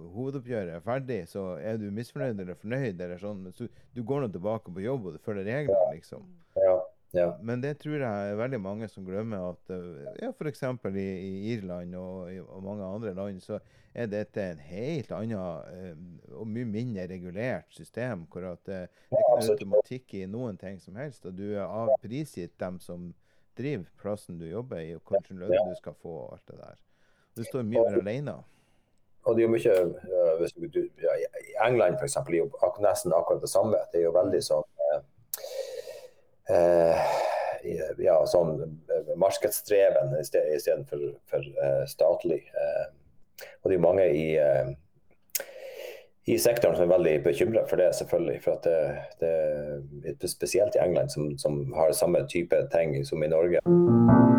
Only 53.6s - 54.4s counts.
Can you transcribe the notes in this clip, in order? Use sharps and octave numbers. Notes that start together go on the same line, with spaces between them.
F3
A#2
C2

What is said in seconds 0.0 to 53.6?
hovedoppgjøret er ferdig, så er du misfornøyd eller fornøyd. eller sånn, så Du går nå tilbake på jobb og du følger reglene, liksom. Ja, ja. Men det tror jeg er veldig mange som glemmer at ja, f.eks. I, i Irland og, og mange andre land så er dette en helt annet eh, og mye mindre regulert system. hvor at det, Det er ikke automatikk i noen ting som helst. og Du er av prisgitt dem som driver plassen du jobber i, og hvilken lønn du skal få. og alt det der. Du står mye mer alene og det er jo mye hvis du, ja, I England f.eks. er jo nesten akkurat det samme. Det er jo veldig sånn uh, uh, ja, sånn markedsdreven istedenfor for, uh, statlig. og det er mange i, i sektoren som er veldig bekymra for det, selvfølgelig. For at det, det Spesielt i England, som, som, har samme type ting som i Norge.